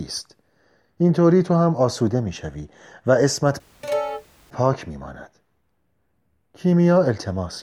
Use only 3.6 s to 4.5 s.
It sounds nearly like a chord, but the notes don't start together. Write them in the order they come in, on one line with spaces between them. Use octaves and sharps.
D4 C#4 A4